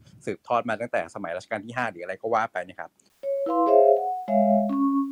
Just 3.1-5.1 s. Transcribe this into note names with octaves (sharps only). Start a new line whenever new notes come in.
C#5
E4 B4 F5 C6
G#4 C5 C#5 E5 F5
F#5
G#3 C#5 E5 F5
C#4 C#6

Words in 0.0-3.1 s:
สืบทอดมาตั้งแต่สมัยรัชกาลที่ 5 หรืออะไรก็ว่าไปเนะครับ